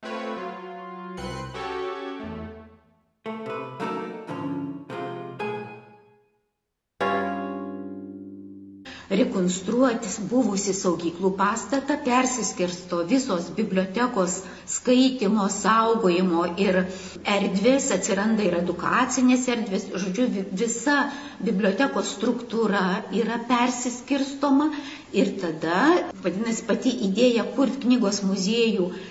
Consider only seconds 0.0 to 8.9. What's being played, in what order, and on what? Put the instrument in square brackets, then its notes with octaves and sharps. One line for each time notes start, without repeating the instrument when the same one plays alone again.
[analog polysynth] A3 C4 F4 B4 C#5
F#3 F4
C2 C4 B4 C6 F#6 C#7
C#4 F#4 G4 A4 C#5
E2 A3
[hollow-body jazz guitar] A3
C3 B4
F#3 A3 A#3 D#4 A4 D5
E2 G#2 D3 F3 C#4
C3 F3 G#3 F4
B1 A2 G#3 G#4 G#5
[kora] G2 C#4 F4